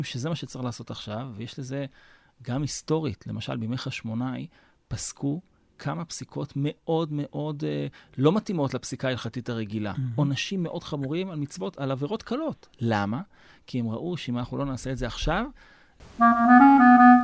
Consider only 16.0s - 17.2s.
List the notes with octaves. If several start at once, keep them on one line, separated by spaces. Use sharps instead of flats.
A#3
A#3
B3
C#4
B3
B3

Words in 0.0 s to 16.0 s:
שזה מה שצריך לעשות עכשיו, ויש לזה גם היסטורית, למשל בימי חשמונאי, פסקו כמה פסיקות מאוד מאוד אה, לא מתאימות לפסיקה ההלכתית הרגילה. Mm-hmm. עונשים מאוד חמורים על מצוות, על עבירות קלות. למה? כי הם ראו שאם אנחנו לא נעשה את זה עכשיו,